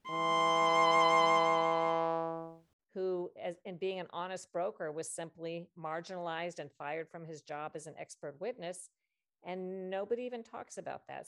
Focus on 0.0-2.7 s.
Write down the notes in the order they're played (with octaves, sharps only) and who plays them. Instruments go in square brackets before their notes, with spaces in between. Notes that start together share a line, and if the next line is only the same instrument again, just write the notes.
[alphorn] E3 [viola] C6